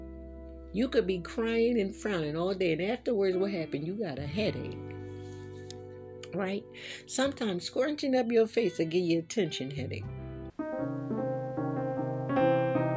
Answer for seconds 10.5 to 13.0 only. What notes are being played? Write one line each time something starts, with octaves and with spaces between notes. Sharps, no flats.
D#4
C4
C3 D#3 C#4
A3
C3 D#3 C4
C3 D#3 C#4
C4
C3 D#3
C#4
C3 E3 C4
C3 E3 D#4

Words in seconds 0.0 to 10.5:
You could be crying and frowning all day, and afterwards, what happened? You got a headache. Right? Sometimes scrunching up your face will give you a tension headache.